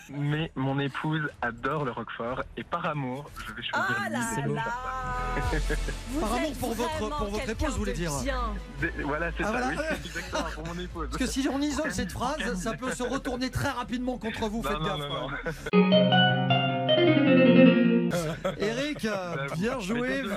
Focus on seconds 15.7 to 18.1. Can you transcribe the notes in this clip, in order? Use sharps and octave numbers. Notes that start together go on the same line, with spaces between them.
F#3 G#4
C3 D#5
F#3 F#5
C3
C3 F5
C3
C3 D#5
F4
C3 D#4
C#4
F3 C4
C4
F3 A#3
C4
F3 A#3
F3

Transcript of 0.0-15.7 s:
Mais mon épouse adore le Roquefort et par amour, je vais choisir Ah là Par amour pour votre- pour votre épouse, vous voulez dire Voilà, c'est Ah, ça, voilà. oui, exactement, pour mon épouse. Parce que si on isole cette phrase, ça peut se retourner très rapidement contre vous. Non, Faites non, gaffe. non, non.